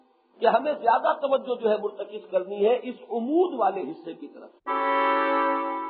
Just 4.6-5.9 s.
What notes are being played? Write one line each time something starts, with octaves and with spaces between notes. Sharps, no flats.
C#4 E4 F#4 G4 A4